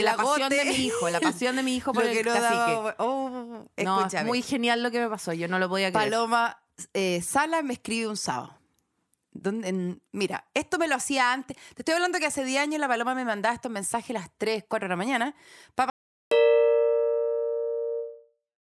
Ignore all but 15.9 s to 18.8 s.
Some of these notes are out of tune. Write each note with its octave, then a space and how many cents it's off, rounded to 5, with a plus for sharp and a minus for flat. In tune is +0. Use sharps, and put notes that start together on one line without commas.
A#4 -5 D5 +0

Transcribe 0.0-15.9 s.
la pasión agote. de mi hijo, la pasión de mi hijo por Lo el que no damos- oh, No, es muy genial lo que me pasó, yo no lo podía creer. Paloma eh, Sala me escribe un sábado. Donde, en- mira, esto me lo hacía antes. Te estoy hablando que hace 10 años la Paloma me mandaba estos mensajes a las 3, 4 de la mañana para